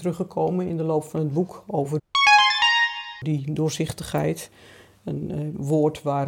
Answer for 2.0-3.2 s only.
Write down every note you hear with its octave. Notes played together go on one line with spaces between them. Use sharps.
C#6
G#5
C6
A6
A#5